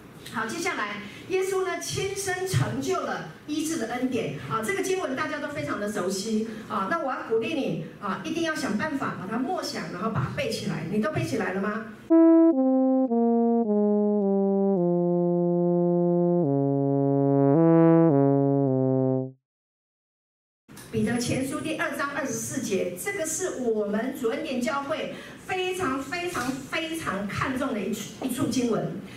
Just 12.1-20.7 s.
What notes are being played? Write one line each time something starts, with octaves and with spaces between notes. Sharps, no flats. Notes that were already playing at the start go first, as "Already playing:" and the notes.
Already playing: E4
C4
A#3
G#3
G3
F3
C#3
E3
C#3
C3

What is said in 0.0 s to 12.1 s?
好，接下来耶稣呢亲身成就了医治的恩典啊，这个经文大家都非常的熟悉啊。那我要鼓励你啊，一定要想办法把它默想，然后把它背起来。你都背起来了吗？